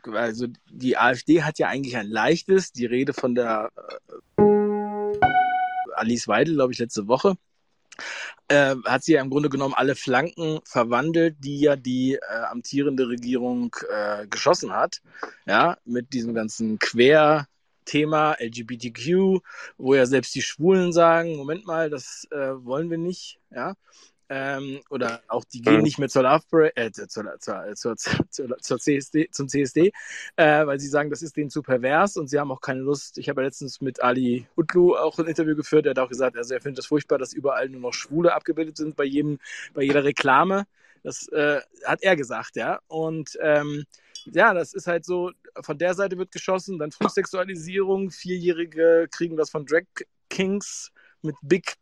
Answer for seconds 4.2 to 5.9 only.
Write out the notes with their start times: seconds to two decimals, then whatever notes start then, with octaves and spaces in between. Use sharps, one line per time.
4.38 G#3
5.22 F#5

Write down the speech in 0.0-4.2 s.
also die AfD hat ja eigentlich ein leichtes, die Rede von der äh,